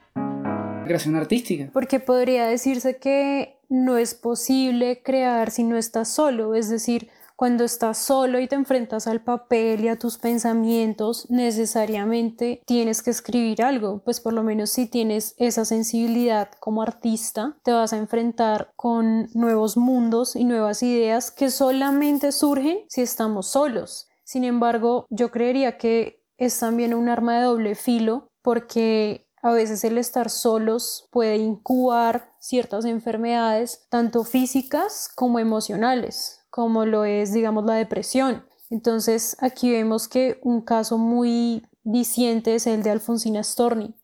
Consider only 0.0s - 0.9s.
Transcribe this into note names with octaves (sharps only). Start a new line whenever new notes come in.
C#3 G#3 C#4
G#2 G#3 B3 E4